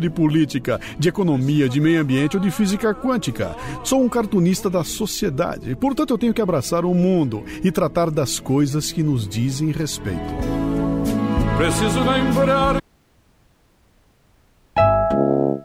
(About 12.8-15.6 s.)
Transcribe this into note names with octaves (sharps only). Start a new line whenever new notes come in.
D1 G1 E5 G#5
C#2 G#3 B3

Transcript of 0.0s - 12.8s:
de política, de economia, de meio ambiente ou de física quântica. Sou um cartunista da sociedade. Portanto, eu tenho que abraçar o mundo e tratar das coisas que nos dizem respeito. Preciso lembrar